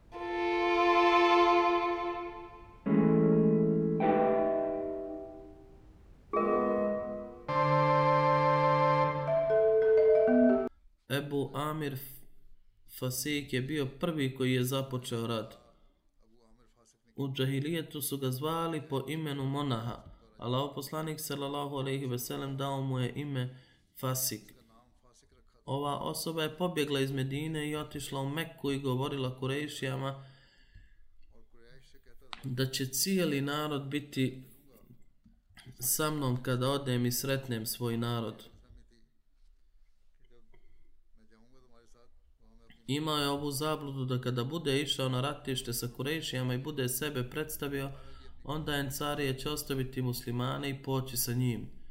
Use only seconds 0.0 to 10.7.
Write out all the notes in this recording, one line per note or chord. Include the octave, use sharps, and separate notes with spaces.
F4 A4
E3 G#3 A3 C#4
D#4 G4 B4 E5 G5
G#3 B3 F4 G#4 A#4 D#5
D3 C5
E5
A4
A4
D#5
E5
B3
G4